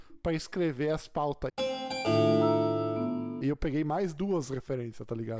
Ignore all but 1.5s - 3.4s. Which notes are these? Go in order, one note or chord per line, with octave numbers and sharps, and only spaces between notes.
C4
G5
A2 D#3 D4 F4
E5 A#5 E6
B3